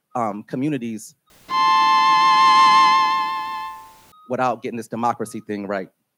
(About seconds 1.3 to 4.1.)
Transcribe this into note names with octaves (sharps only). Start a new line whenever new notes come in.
A5 C6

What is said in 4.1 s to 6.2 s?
without getting this democracy thing right.